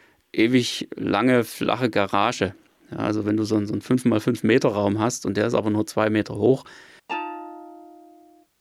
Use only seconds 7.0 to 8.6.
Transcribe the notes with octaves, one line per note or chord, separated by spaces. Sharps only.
D#4 F4 A5 A#5